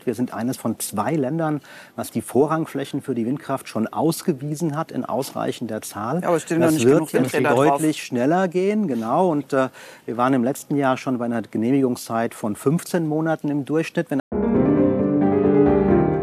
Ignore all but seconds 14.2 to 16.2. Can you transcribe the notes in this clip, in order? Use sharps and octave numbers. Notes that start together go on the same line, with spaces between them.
C2 G#3
A#3
C3 D#3 C4
D4
G2 C4
D3 D4
G2 G4
G#4
D3 G4
G#4
C2 G4
C3 D#3 F4